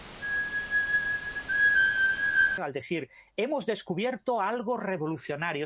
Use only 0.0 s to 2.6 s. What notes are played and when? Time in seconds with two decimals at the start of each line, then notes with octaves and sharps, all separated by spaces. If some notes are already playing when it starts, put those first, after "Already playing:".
0.22 G#6
1.49 G6
1.53 G#6
1.74 G6
1.96 G6
2.18 G#6
2.34 G6